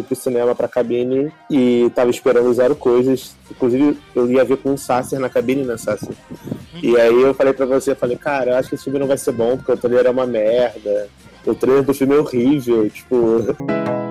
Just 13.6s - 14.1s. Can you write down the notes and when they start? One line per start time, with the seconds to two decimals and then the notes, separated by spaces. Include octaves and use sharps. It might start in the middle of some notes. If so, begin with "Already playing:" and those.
Already playing: C#3 E3
13.68 G#3 E4 B4 E5
13.86 B2